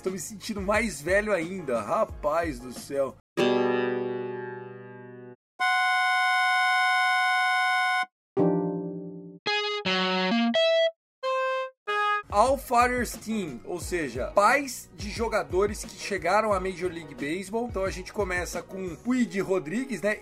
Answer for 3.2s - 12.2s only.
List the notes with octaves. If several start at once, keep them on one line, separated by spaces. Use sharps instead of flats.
B2 G3 G#4
F#5 C6
E3 F3 D4 D#4 G4
G#4
F#3
A#3
E5
C5
G#4